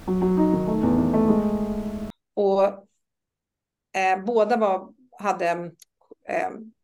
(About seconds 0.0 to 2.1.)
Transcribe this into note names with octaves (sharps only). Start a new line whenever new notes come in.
F#3
F#3
D#4
D#3
A3
E2
E2
A3
G#3